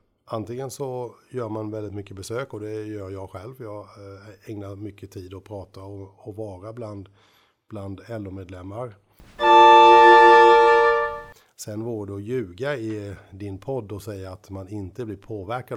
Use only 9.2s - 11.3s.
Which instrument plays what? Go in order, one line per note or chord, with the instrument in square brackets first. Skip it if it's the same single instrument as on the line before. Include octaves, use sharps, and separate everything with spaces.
[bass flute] F4 [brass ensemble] A#4 [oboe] D5 [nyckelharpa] A5